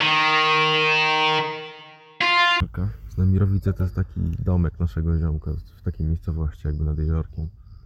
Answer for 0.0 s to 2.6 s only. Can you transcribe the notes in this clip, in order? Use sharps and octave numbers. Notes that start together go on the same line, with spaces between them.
D#3
F4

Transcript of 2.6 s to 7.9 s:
butelkę? Znamirowice to jest taki domek naszego ziomka w takiej miejscowości jakby nad jeziorkiem.